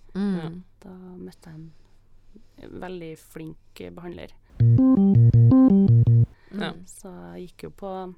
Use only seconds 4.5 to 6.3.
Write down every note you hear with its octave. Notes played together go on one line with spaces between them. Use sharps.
A#2
C4
G3
A#2
A#2
C4
G3
A#2
A#2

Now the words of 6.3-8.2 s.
Ja. Så jeg gikk jo på